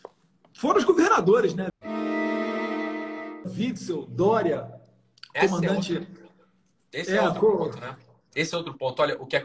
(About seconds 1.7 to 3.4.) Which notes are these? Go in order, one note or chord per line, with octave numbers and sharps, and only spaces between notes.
A3 A#3 D#4 F4 G4 E5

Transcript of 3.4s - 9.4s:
Witzel, Dória, Essa é comandante. É outro... Esse é, é outro ponto, né? Esse é outro ponto. Olha, o que é...